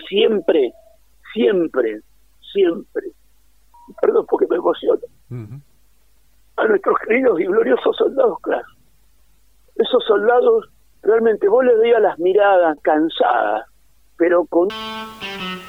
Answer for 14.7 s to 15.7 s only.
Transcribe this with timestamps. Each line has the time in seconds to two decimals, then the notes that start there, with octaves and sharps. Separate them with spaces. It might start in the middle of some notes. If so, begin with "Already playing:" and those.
Already playing: A3
15.22 G3
15.40 F#3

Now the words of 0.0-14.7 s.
siempre, siempre, siempre, perdón porque me emociono, a nuestros queridos y gloriosos soldados, claro. Esos soldados, realmente vos les veías las miradas cansadas, pero con